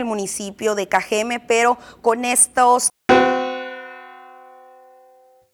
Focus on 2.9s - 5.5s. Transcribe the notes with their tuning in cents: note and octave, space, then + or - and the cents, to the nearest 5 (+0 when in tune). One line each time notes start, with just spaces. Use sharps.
C4 -30 F#4 -15 B4 +5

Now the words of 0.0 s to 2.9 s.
el municipio de Cajeme, pero con estos